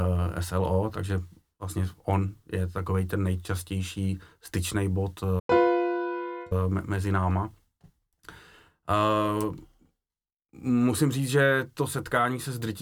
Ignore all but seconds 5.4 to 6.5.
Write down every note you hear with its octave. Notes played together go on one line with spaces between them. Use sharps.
F4 B4